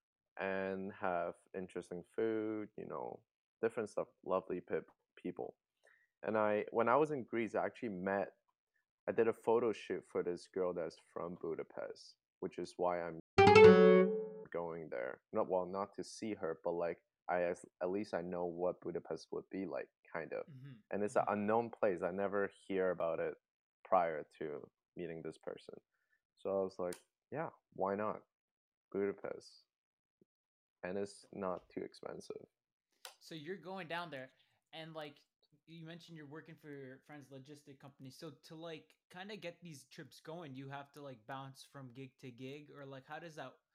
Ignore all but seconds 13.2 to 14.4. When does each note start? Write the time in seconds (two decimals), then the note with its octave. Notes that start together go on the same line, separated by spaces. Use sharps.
13.38 G4
13.47 G#4
13.55 A4
13.64 F#3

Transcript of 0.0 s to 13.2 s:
and have interesting food, you know, different stuff, lovely pe- people. And I, when I was in Greece, I actually met, I did a photo shoot for this girl that's from Budapest, which is why I'm